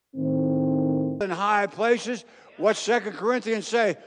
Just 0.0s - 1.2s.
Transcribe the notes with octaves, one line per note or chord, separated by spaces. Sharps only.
A2 D#3 C4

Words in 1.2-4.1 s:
in high places. What Second Corinthians say?